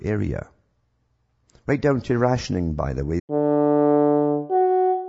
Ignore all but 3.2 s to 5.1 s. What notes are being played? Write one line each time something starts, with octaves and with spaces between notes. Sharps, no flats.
D3
F#4